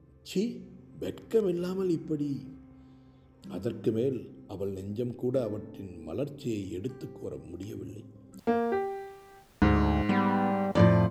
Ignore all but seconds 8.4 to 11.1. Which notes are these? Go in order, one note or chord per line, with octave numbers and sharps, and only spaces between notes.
A#3
G4
D2 G#2
G3 B3
F2 A2 F3 D5